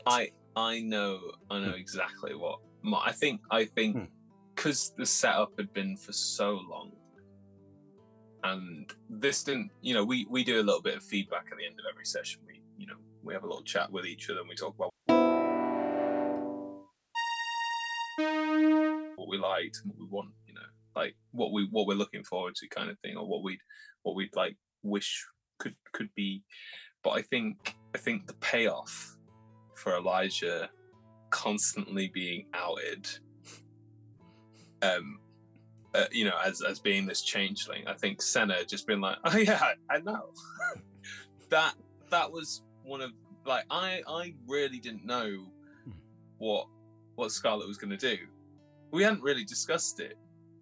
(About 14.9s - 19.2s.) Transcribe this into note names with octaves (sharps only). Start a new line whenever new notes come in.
G2 B2 B3 D4 E4 C5
A#5
D#4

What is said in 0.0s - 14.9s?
I. I know. I know exactly what. My, I think. I Hmm. think because the setup had been for so long, and this didn't. You know, we we do a little bit of feedback at the end of every session. We you know we have a little chat with each other and we talk about